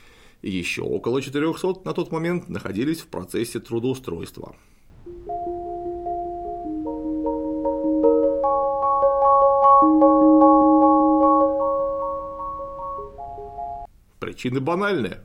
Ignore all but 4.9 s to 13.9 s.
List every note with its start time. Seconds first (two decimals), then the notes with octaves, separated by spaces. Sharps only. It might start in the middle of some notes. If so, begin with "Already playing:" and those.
5.06 F4
5.27 G#4 F5
5.46 F4
5.66 G#4 F5
5.85 F4
6.06 G#4 F5
6.25 F4
6.45 G#4 F5
6.65 D#4
6.85 A#4 C#5 A#5
7.05 D#4
7.24 A#4 C#5 A#5
7.45 D#4
7.64 A#4 C#5 A#5
7.84 D#4
8.03 A#4 C#5 A#5
8.23 C#5
8.44 G#5 C#6
8.63 C#5
8.82 G#5 C#6
9.02 C#5
9.22 G#5 C#6
9.42 C#5
9.62 G#5 C#6
9.82 D#4
10.01 C#5 G#5 C#6
10.21 D#4
10.41 C#5 G#5 C#6
10.61 D#4
10.81 C#5 G#5 C#6
11.00 D#4
11.20 C#5 G#5 C#6
11.41 C#5
11.60 A#5 C#6
11.80 C#5
11.99 A#5 C#6
12.19 C#5
12.39 A#5 C#6
12.59 C#5
12.79 A#5 C#6
12.98 G#4
13.18 F5 G#5
13.38 G#4
13.58 F5 G#5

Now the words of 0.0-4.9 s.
Еще около 400 на тот момент находились в процессе трудоустройства.